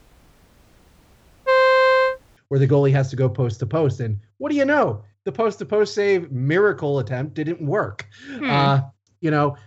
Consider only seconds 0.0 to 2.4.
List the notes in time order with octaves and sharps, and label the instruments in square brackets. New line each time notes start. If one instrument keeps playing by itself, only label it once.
[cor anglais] C5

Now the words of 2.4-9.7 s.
where the goalie has to go post to post. And what do you know? The post to post save miracle attempt didn't work. Hmm. Uh, you know,